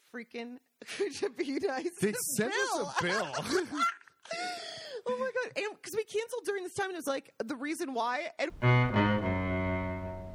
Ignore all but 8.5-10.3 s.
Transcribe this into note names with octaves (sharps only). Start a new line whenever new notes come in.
B2
G#2
F#2